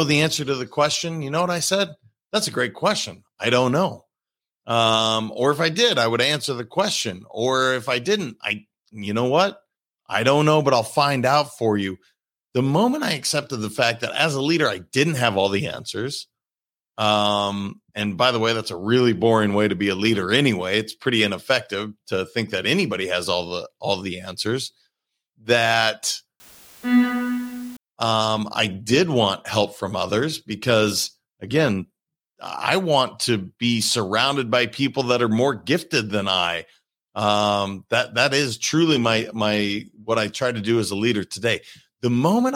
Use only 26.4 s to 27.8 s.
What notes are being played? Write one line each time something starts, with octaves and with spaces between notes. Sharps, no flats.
B3